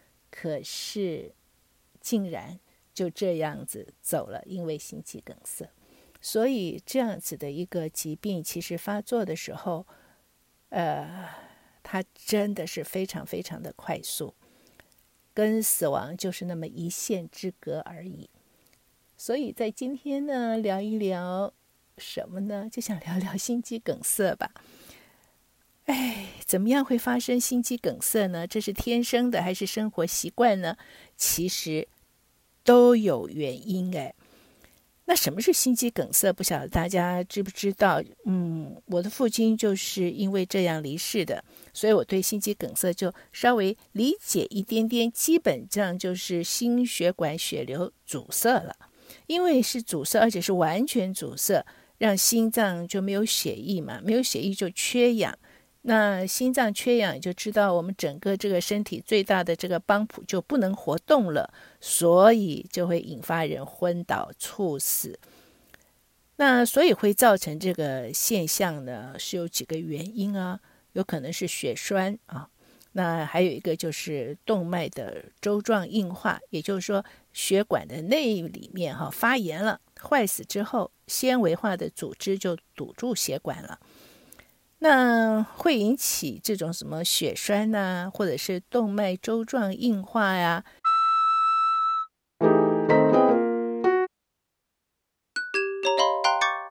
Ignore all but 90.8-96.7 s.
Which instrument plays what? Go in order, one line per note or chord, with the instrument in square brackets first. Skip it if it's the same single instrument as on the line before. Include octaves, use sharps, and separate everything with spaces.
[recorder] E6
[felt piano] E3 A3 D#4 G4 G#4
D#3 A3 C4 D#5 A#5 B6
B3 C4 E4 G#4 D#5 G5
A#3 F4
F#4
[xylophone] F#6
G4 G#6 E7
G4 C#5 A#5
C#5 D#5 F5 B5 C6
F5 G5 A#5 C6 F#6
C#6 D6 G6 A6 C#7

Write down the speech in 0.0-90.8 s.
可是竟然就这样子走了，因为心肌梗塞。所以这样子的一个疾病，其实发作的时候，呃。它真的是非常非常的快速，跟死亡就是那么一线之隔而已。所以在今天呢，聊一聊什么呢？就想聊聊心肌梗塞吧。哎，怎么样会发生心肌梗塞呢？这是天生的还是生活习惯呢？其实都有原因哎。那什么是心肌梗塞？不晓得大家知不知道？嗯，我的父亲就是因为这样离世的，所以我对心肌梗塞就稍微理解一点点。基本上就是心血管血流阻塞了，因为是阻塞，而且是完全阻塞，让心脏就没有血液嘛，没有血液就缺氧。那心脏缺氧，就知道我们整个这个身体最大的这个帮浦就不能活动了，所以就会引发人昏倒、猝死。那所以会造成这个现象呢，是有几个原因啊，有可能是血栓啊，那还有一个就是动脉的粥状硬化，也就是说血管的内里面哈、发炎了、坏死之后，纤维化的组织就堵住血管了。那会引起这种什么血栓呐、或者是动脉粥状硬化呀，